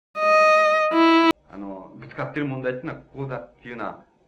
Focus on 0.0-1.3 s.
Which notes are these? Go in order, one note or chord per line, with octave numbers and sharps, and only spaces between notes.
D#5
E4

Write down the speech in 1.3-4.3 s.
あの、ぶつかってる問題っていうのはこうだっていうような